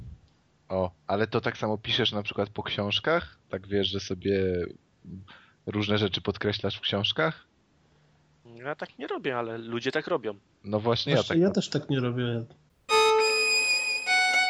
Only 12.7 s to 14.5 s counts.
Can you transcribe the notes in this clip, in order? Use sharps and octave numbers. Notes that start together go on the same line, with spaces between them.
A4 D#6
D#7
F#5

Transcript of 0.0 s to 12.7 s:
O, ale to tak samo piszesz na przykład po książkach? Tak wiesz, że sobie różne rzeczy podkreślasz w książkach? Ja tak nie robię, ale ludzie tak robią. No właśnie, ja Właśnie tak, ja też tak nie robię.